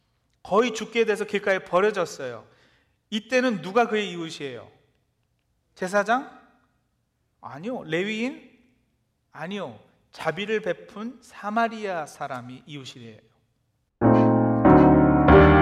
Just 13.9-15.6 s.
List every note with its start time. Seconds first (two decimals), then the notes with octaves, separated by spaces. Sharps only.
14.01 A#2 A3 C4 D#4
14.65 D2 D3 F#3 C4 D#4
15.28 D#2 D#3 G3 D4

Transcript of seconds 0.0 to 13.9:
거의 죽게 돼서 길가에 버려졌어요. 이때는 누가 그의 이웃이에요? 제사장? 아니요. 레위인? 아니요. 자비를 베푼 사마리아 사람이 이웃이래요.